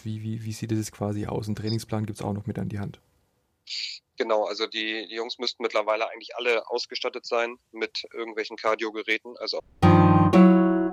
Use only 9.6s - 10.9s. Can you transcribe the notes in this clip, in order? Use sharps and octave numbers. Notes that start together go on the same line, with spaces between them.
G2 D#3 F3
F#3 E4 F4 C#5